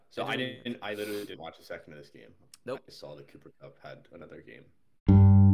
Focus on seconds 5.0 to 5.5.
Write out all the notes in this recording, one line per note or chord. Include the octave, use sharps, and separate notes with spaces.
G2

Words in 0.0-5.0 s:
So I didn't- didn't. I literally didn't watch a second of this game. Nope. I saw that Cooper Kupp had another game.